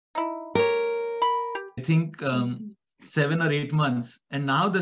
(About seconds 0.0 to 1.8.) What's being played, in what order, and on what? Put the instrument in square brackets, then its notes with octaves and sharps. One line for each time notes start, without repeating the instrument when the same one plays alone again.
[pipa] D#4 E4
[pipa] G4 C#5 [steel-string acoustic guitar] A#4
[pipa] B5
G4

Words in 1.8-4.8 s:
think, um, seven or eight months. And now the